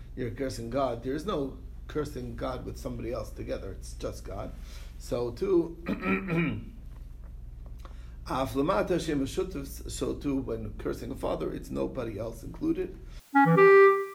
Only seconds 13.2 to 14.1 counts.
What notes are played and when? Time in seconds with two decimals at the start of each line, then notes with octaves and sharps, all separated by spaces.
13.35 C#4
13.46 E3
13.57 G4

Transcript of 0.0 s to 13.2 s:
you're cursing God. There is no cursing God with somebody else together. It's just God. So too, so too, when cursing a father, it's nobody else included,